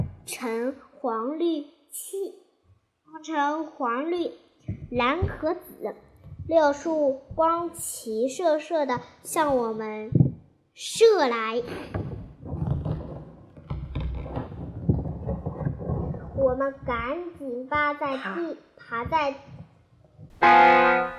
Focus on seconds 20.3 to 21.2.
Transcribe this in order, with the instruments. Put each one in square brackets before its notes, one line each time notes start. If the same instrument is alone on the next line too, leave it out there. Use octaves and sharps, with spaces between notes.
[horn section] F3 B3 [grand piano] G#5 C6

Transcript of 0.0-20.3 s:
橙、黄、绿、青、橙、黄、绿、蓝和紫。六束光齐射射的向我们射来，我们赶紧趴在地，爬在